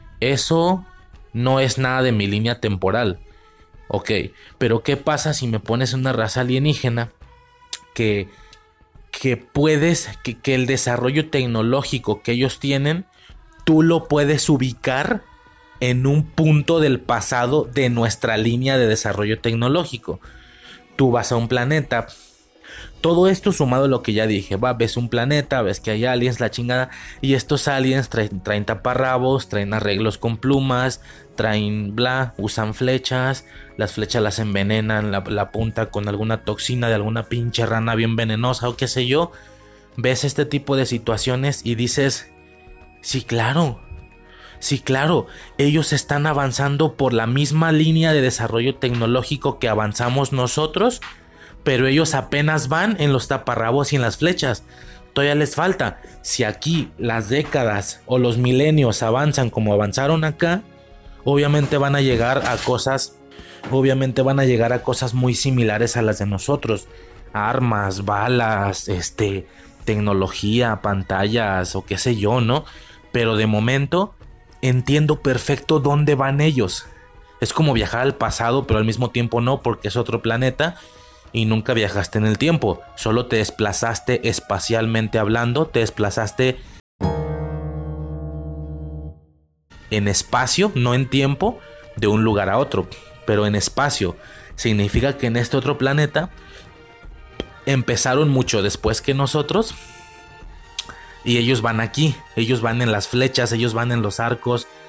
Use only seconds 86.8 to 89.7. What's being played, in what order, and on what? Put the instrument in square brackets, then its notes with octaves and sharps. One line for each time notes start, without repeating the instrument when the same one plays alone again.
[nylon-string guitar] D2 D#3 A#4 G#5